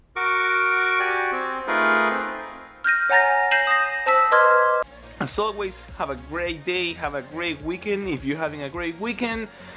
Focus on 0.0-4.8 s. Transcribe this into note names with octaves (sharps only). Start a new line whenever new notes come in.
F#4 A#4 C#6 D6
F#4 G4 D5 G#5
C4
A3 D#4 F4 G#4 A#4 B4
C4
F6 G6 A#6 D#7
C#5 F#5 G#5 A#5 A6 A#6
G6 A#6 C7 D#7 E7 F#7
D#6 A#6
C5 A5 E6 B6
B4 D#5 C6 D6 F6 G#6